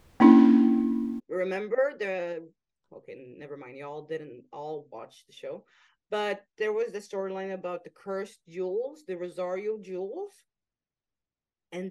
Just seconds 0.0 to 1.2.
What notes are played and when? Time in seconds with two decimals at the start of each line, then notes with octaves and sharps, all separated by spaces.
0.20 A#3 C#4 D4 E4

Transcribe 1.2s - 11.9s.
remember the okay, never mind. Y'all didn't all watch the show, but there was the storyline about the cursed jewels, the Rosario jewels, and